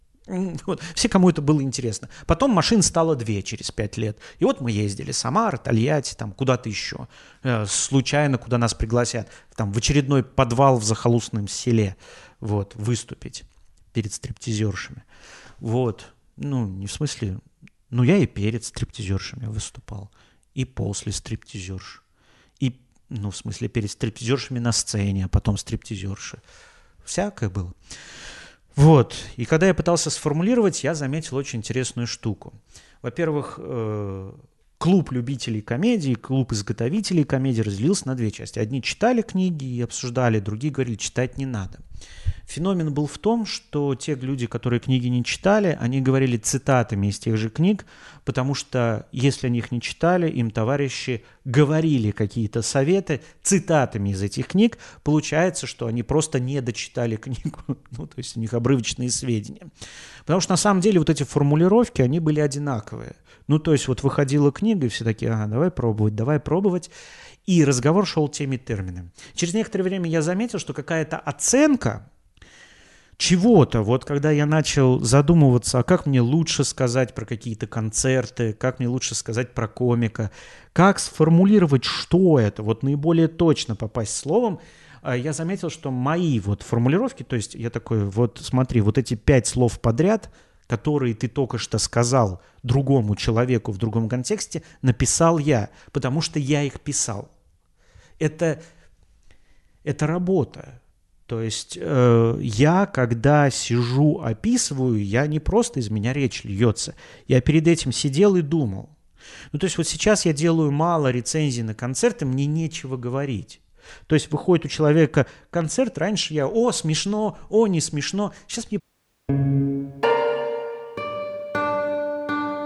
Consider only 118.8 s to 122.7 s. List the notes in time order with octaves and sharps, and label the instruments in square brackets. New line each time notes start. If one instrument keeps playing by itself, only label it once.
[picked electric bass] C#3
[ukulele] A#4 C5 D5 A#5
[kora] D5
D4
D4